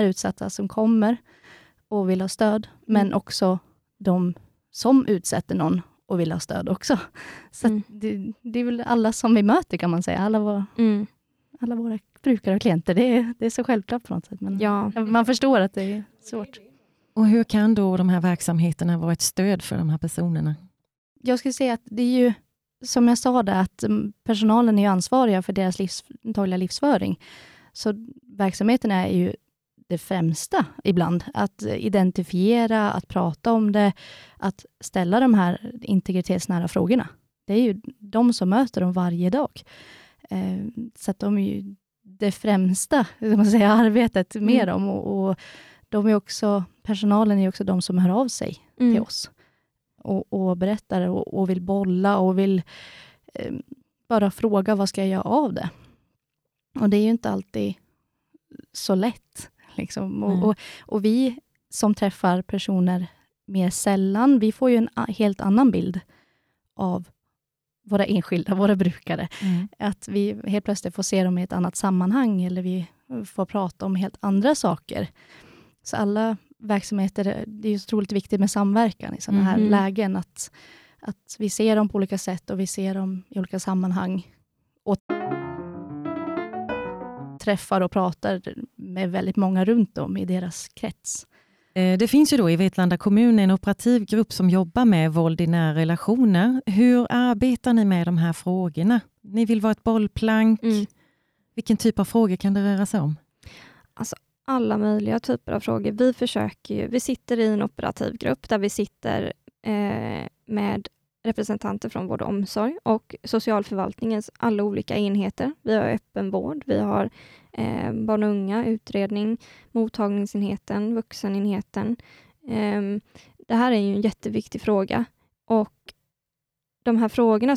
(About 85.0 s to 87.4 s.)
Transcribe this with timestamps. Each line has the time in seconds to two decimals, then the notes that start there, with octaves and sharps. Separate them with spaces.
85.09 G#3 F4
85.20 F#4
85.26 C#3
85.31 F4
85.42 E2
85.58 F3
85.73 G2
85.89 D3
86.05 G2 E4
86.16 E4
86.21 F#3
86.27 E4
86.37 A3 F4
86.53 A2 F#4
86.68 A#1 B4
86.85 F#3
87.01 B3
87.17 C#3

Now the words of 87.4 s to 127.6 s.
träffar och pratar med väldigt många runt om i deras krets. Eh, det finns ju då i Vetlanda kommun en operativ grupp som jobbar med våld i nära relationer. Hur arbetar ni med de här frågorna? Ni vill vara ett bollplank. Mm. Vilken typ av frågor kan det röra sig om? Alltså, alla möjliga typer av frågor. Vi försöker ju, vi sitter i en operativ grupp där vi sitter eh, med representanter från vård och omsorg och socialförvaltningens alla olika enheter. Vi har öppenvård, vi har eh, barn och unga, utredning, mottagningsenheten, vuxenenheten. Eh, det här är ju en jätteviktig fråga och de här frågorna